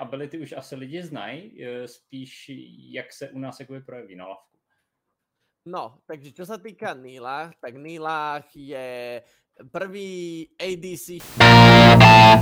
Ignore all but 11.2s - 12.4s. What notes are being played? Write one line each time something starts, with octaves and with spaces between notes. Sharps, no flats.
A#1 A#2 A#4
A2 A5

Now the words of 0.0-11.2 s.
ability už asi lidi znají, uh, spíš jak se u nás jakoby projeví na lavku. No, takže čo sa týka Nílach, tak Nílach je prvý ADC